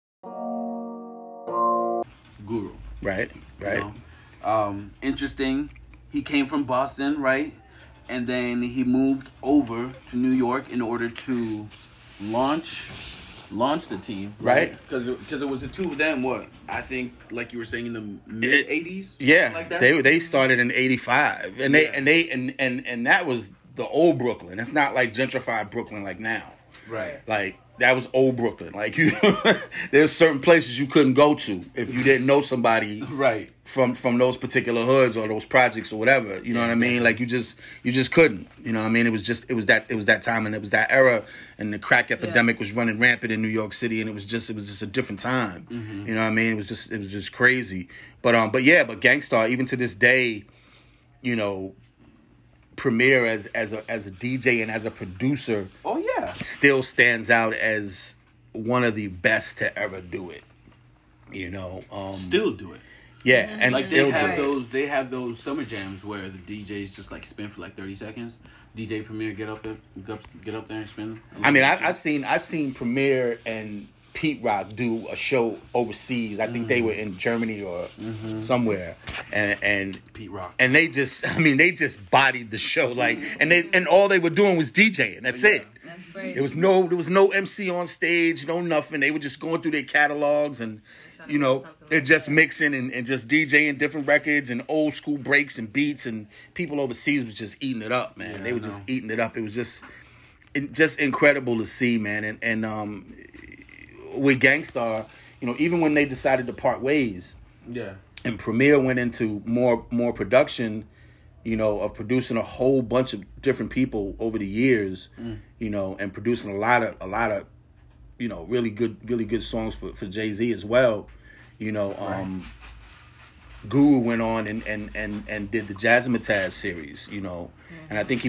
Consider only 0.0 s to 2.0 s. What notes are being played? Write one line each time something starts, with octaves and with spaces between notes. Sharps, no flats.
F#3 A#3 D#4
A#2 F3 A#3 F4